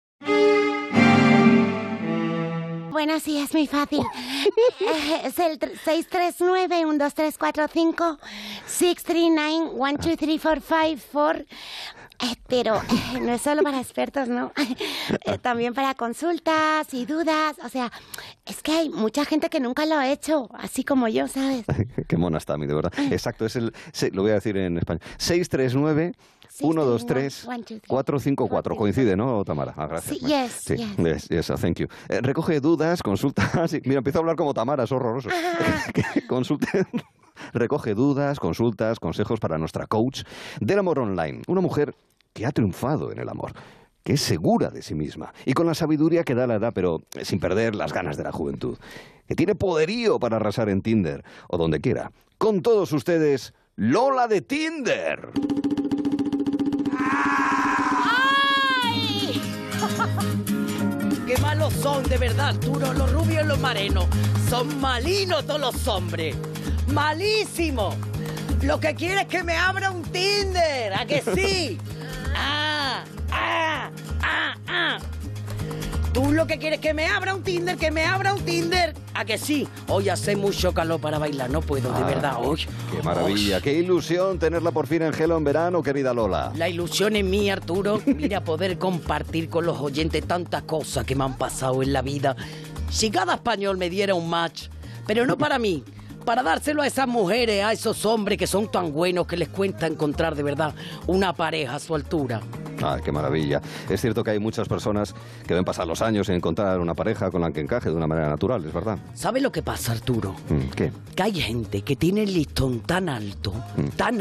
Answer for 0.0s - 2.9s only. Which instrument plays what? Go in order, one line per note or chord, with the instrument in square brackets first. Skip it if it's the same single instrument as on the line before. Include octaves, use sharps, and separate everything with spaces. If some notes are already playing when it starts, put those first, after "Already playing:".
[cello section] D4 G#4
G#2 D3 A#3 C4 G4 F5
G3 A3
E3